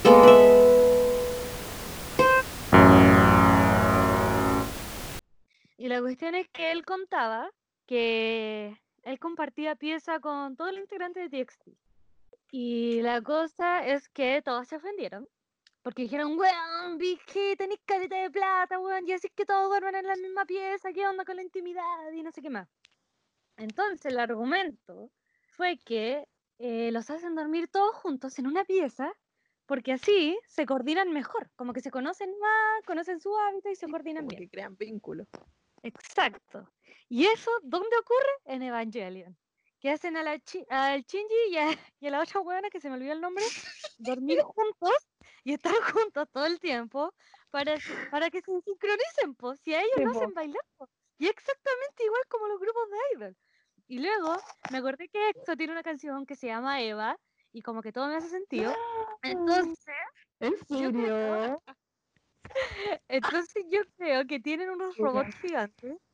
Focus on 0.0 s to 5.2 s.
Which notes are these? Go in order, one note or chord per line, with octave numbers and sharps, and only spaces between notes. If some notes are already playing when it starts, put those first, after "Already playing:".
G#3 A#3 B3 A4
B4 E5
C5
A1 F#2